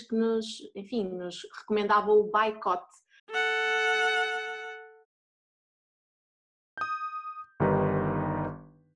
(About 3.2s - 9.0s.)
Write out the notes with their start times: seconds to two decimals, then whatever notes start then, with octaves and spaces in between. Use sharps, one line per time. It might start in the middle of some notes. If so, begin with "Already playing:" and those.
3.30 A4 F#5
6.77 D#6 G6
7.60 G1 D#3 G3 D#4 B4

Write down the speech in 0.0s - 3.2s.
que nos, enfim, nos recomendava o boicote,